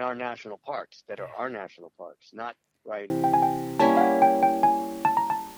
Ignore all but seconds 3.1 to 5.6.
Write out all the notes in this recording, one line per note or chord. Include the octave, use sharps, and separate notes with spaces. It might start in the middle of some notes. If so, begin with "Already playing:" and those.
Already playing: C3 E3
G5
G#5
G5
G3 A#3 C#4 E4 A5
F5
F#5
G5
G5
G#5
A5
A#5
A5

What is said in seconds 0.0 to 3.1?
our national parks that are our national parks, not Ryan